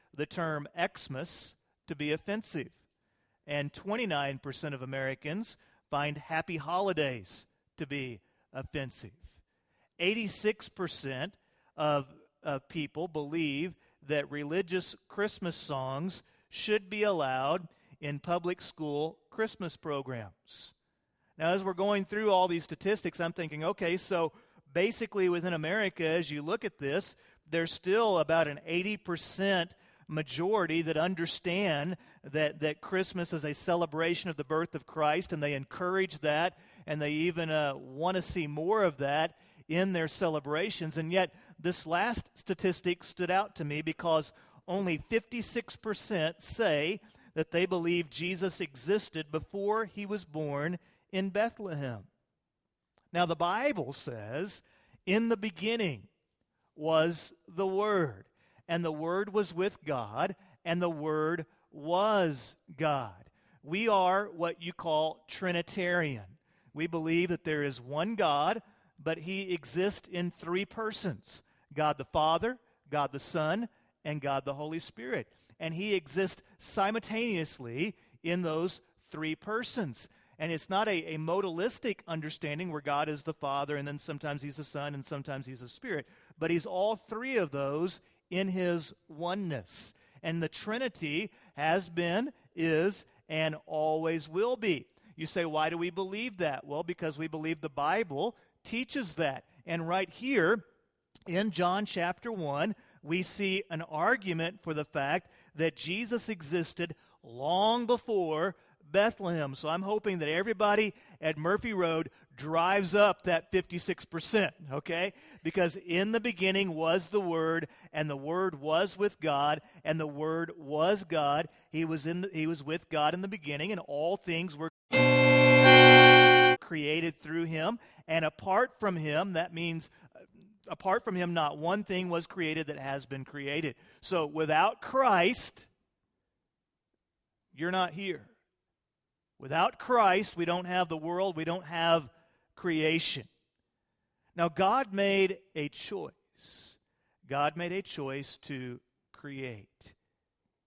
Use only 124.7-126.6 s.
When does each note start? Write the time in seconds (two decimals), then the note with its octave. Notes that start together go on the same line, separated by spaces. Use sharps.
124.93 B2 D4 C5
125.63 F#4 G5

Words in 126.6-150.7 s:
created through him. And apart from him, that means uh, apart from him, not one thing was created that has been created. So without Christ, you're not here. Without Christ, we don't have the world, we don't have creation. Now, God made a choice. God made a choice to create.